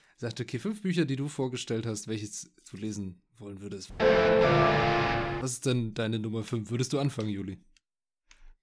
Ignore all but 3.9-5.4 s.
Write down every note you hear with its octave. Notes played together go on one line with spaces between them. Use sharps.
F2 E3 A3 C5
C#2 A#2 D3 F4 A4 E5 D6